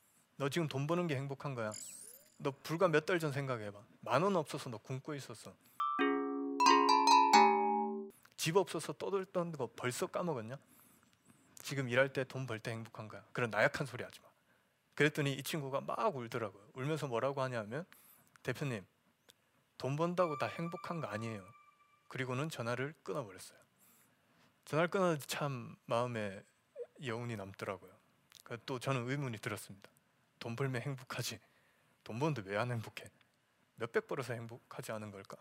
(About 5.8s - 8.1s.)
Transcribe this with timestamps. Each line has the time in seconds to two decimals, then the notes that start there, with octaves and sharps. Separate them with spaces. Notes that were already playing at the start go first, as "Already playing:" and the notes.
Already playing: D6 E6
5.99 C#4 F4 G#4
6.60 B5
6.66 C#4 F4 G#4 A#5 C6
6.89 A5 B5
7.07 A#5
7.11 A5 B5
7.33 A3 D4 G4 G#5 A#5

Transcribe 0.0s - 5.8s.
너 지금 돈 버는 게 행복한 거야. 너 불과 몇달전 생각해봐. 만원 없어서 너 굶고 있었어.